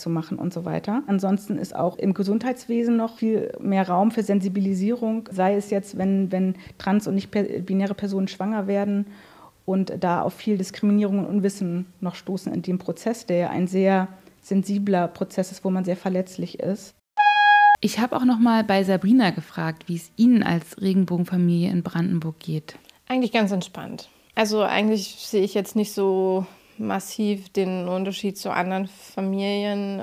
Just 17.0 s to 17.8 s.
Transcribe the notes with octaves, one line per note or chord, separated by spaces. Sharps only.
G#5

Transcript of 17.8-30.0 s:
Ich habe auch noch mal bei Sabrina gefragt, wie es Ihnen als Regenbogenfamilie in Brandenburg geht. Eigentlich ganz entspannt. Also eigentlich sehe ich jetzt nicht so massiv den Unterschied zu anderen Familien.